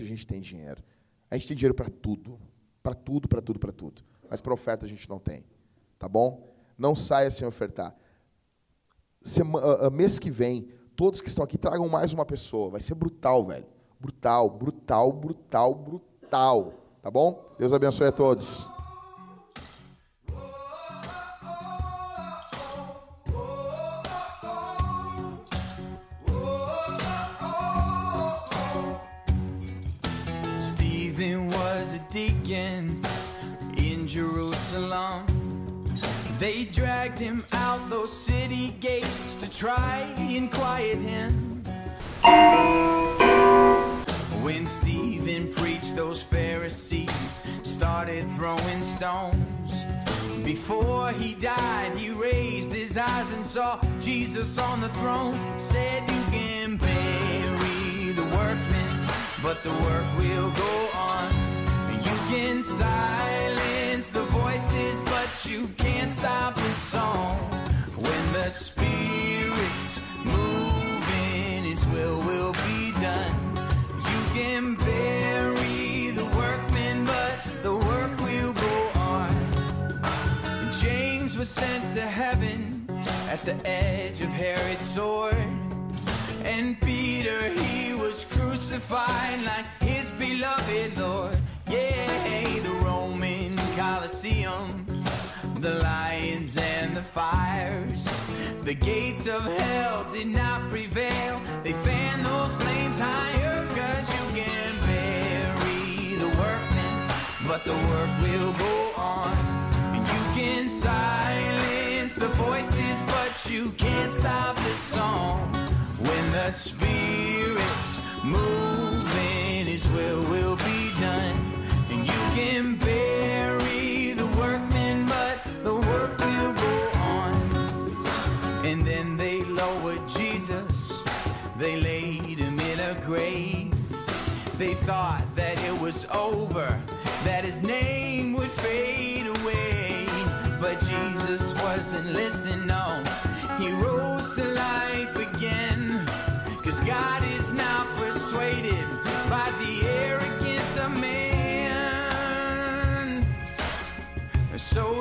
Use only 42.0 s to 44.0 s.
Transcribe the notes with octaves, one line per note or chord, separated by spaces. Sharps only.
D#4 F#4 F5 A5 A#5
E4 B4
B3 C#4 D#4 F4 G4 B4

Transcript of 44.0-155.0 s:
When Stephen preached, those Pharisees started throwing stones. Before he died, he raised his eyes and saw Jesus on the throne. Said, You can bury the workmen, but the work will go on You can silence the voices, but you can't stop the song. When the sent to heaven at the edge of Herod's sword. And Peter, he was crucified like his beloved Lord. Yeah, the Roman Colosseum, the lions and the fires. The gates of hell did not prevail. They fan those flames higher, cause you can bury the workmen, but the work will go on. Can silence the voices, but you can't stop the song. When the spirits move in, His will will be done And you can bury the workmen, but the work will go on. And then they lowered Jesus, they laid him in a grave. They thought that it was over, that his name would fade away. Jesus wasn't listening, no. He rose to life again. Cause God is not persuaded by the arrogance of man. so